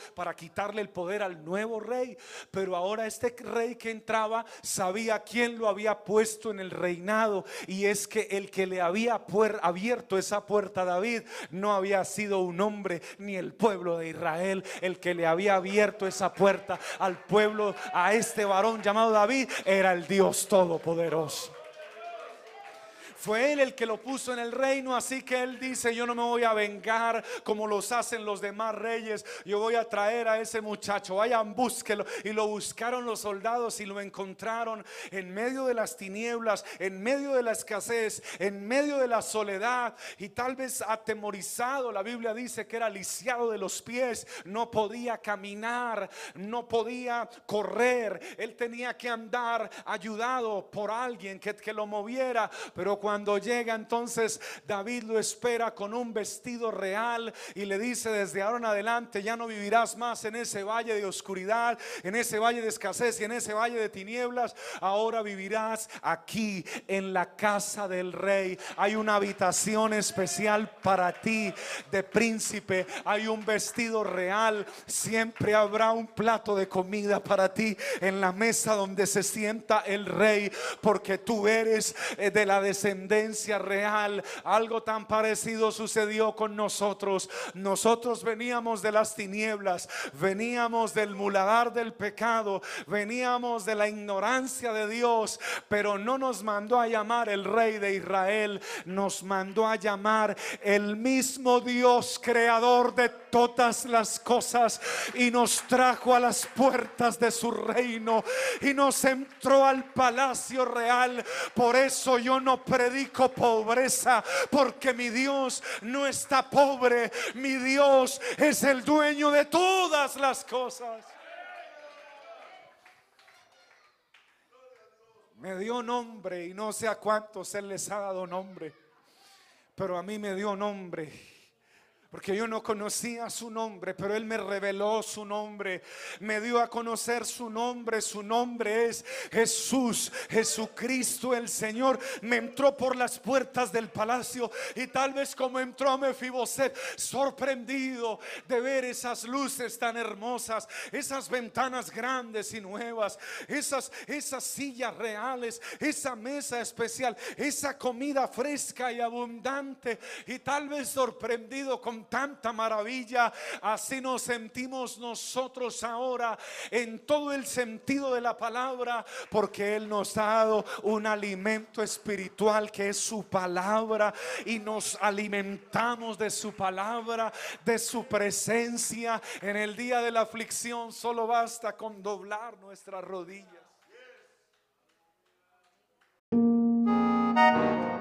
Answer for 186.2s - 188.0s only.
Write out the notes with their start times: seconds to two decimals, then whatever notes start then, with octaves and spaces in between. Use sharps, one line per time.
186.32 A#3
186.86 F2 G#4
187.36 D#5 F#5 A#5
187.53 G2 B2 D#3
187.75 F3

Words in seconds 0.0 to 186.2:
para quitarle el poder al nuevo rey. Pero ahora este rey que entraba sabía quién lo había puesto en el reinado y es que el que le había esa puerta David no había sido un hombre ni el pueblo de Israel. El que le había abierto esa puerta al pueblo, a este varón llamado David, era el Dios Todopoderoso. Fue él el que lo puso en el reino, así que él dice, yo no me voy a vengar como los hacen los demás reyes, yo voy a traer a ese muchacho, vayan, búsquelo. Y lo buscaron los soldados y lo encontraron en medio de las tinieblas, en medio de la escasez, en medio de la soledad. Y tal vez atemorizado. La Biblia dice que era lisiado de los pies, no podía caminar, no podía correr, él tenía que andar ayudado por alguien que, que lo moviera, pero cuando cuando llega entonces David lo espera con un vestido real y le dice desde ahora en adelante ya no vivirás más en ese valle de oscuridad, en ese valle de escasez y en ese valle de tinieblas. Ahora vivirás aquí en la casa del rey. Hay una habitación especial para ti de príncipe. Hay un vestido real. Siempre habrá un plato de comida para ti en la mesa donde se sienta el rey porque tú eres eh, de la descendencia real. Algo tan parecido sucedió con nosotros. Nosotros veníamos de las tinieblas, veníamos del muladar del pecado, veníamos de la ignorancia de Dios, pero no nos mandó a llamar el rey de Israel, nos mandó a llamar el mismo Dios creador de todas las cosas y nos trajo a las puertas de su reino y nos entró al palacio real. Por eso yo no predico pobreza, porque mi Dios no está pobre, mi Dios es el dueño de todas las cosas. Me dio nombre y no sé a cuántos Él les ha dado nombre, pero a mí me dio nombre porque yo no conocía su nombre, pero Él me reveló su nombre, me dio a conocer su nombre, su nombre es Jesús, Jesucristo el Señor, me entró por las puertas del palacio y tal vez como entró Mefiboset, sorprendido de ver esas luces tan hermosas, esas ventanas grandes y nuevas, esas, esas sillas reales, esa mesa especial, esa comida fresca y abundante y tal vez sorprendido con tanta maravilla, así nos sentimos nosotros ahora en todo el sentido de la palabra, porque Él nos ha dado un alimento espiritual que es su palabra y nos alimentamos de su palabra, de su presencia. En el día de la aflicción solo basta con doblar nuestras rodillas.